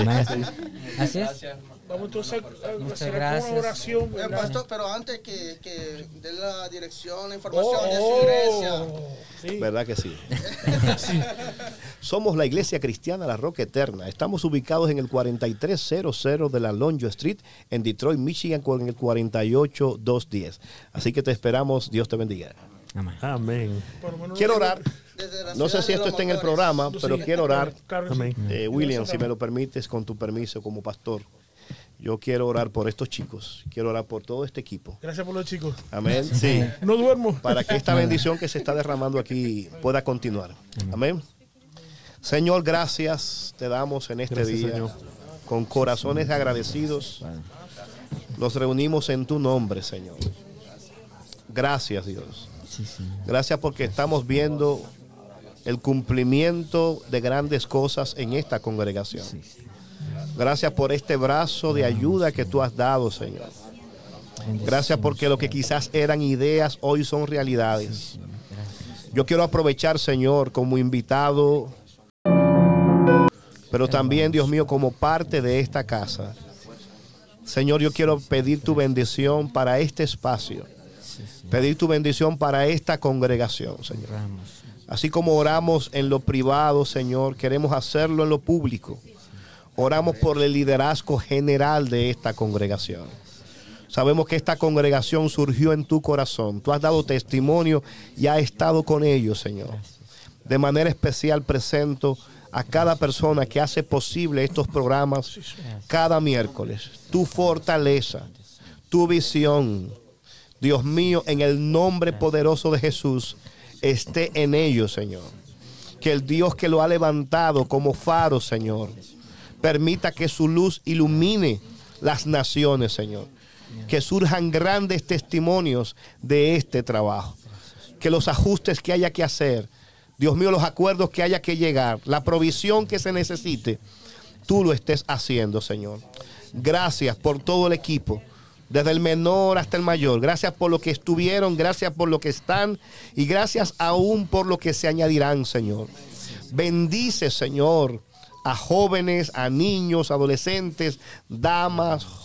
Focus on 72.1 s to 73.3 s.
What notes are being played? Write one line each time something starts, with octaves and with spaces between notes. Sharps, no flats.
F2 C#3 F3 D5
F2 C#3 F3
F2 C#3 F3
B4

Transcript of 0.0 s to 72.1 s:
Amén. Así es. Gracias, hermano. Vamos entonces a hacer gracias. una oración. Eh, pero antes que, que dé la dirección, la información Oh, de su oh, iglesia. sí. ¿Verdad que sí? Somos la Iglesia Cristiana La Roca Eterna. Estamos ubicados en el 4300 de la Lonjo Street en Detroit, Michigan, con el 48210. Así que te esperamos. Dios te bendiga. Amén. Quiero orar. No sé si esto está en el programa, pero quiero orar. Eh, William, si me lo permites, con tu permiso como pastor, yo quiero orar por estos chicos. Quiero orar por todo este equipo. Gracias por los chicos. Amén. Sí. No duermo. para que esta bendición que se está derramando aquí pueda continuar. Amén. Señor, gracias te damos en este Gracias, día. Señor. Con corazones agradecidos, nos reunimos en tu nombre, Señor. Gracias, Dios. Gracias porque estamos viendo el cumplimiento de grandes cosas en esta congregación. Gracias por este brazo de ayuda que tú has dado, Señor. Gracias porque lo que quizás eran ideas hoy son realidades. Yo quiero aprovechar, Señor, como invitado,